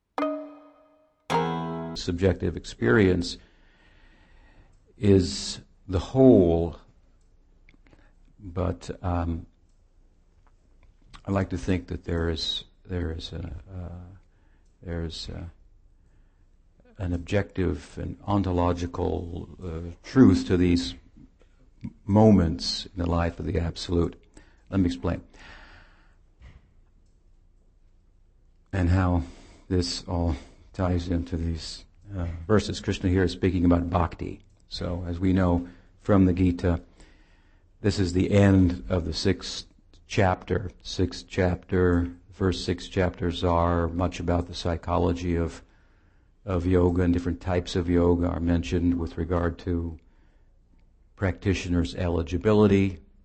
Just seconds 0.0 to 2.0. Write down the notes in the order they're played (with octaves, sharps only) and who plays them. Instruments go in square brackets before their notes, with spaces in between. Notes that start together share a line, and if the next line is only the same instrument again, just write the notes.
[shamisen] D4 D#5
[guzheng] E2 E4 [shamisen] C4 G#4 A#4